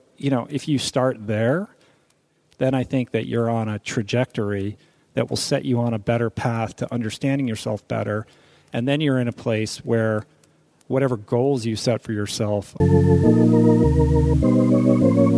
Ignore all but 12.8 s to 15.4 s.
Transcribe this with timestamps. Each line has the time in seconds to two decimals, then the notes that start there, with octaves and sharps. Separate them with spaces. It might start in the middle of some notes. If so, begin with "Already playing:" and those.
Already playing: F#2 C#3 F3 A4
13.23 A#2 F3 A#3 D#4
13.53 A#4
13.83 D2 C3 D#3
14.42 B2 G3 B3 D#4 C5
14.72 C#5
15.01 A2 F3 A#3 C#4 C5
15.17 C#5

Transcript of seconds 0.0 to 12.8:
you know, if you start there, then I think that you're on a trajectory that will set you on a better path to understanding yourself better. And then you're in a place where whatever goals you set for yourself